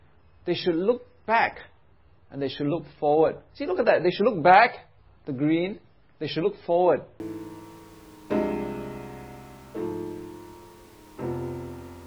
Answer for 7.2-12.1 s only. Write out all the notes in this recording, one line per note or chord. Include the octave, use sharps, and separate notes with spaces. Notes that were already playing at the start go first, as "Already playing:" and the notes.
Already playing: G#2 E3 A3
C2 C3 F3 G#3 D4
G#2 F3 A3
F1 F2 C3 F3 B3